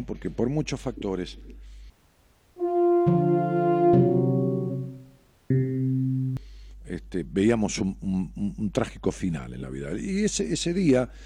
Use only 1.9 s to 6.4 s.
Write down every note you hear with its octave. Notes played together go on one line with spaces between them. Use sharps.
F4
D3 F3
C3 F#3
C3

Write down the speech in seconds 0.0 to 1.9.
Porque por muchos factores